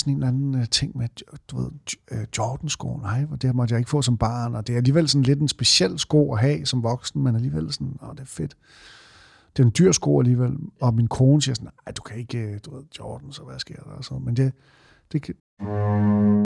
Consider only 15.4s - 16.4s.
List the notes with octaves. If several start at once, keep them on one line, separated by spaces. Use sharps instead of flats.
G#2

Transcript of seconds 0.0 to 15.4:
sådan en eller anden øh, ting med, du ved, øh, Jordan-sko, nej, hvor det måtte jeg ikke få som barn, og det er alligevel sådan lidt en speciel sko at have som voksen, men alligevel sådan, åh, det er fedt. Det er en dyr sko alligevel, og min kone siger sådan, nej, du kan ikke, øh, du ved, Jordan, så hvad sker der? Og så, men det, det,